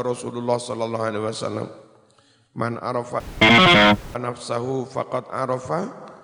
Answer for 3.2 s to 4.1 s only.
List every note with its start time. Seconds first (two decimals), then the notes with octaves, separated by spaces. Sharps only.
3.42 A2
3.50 A#2
3.58 F#3
3.66 F3
3.74 G#2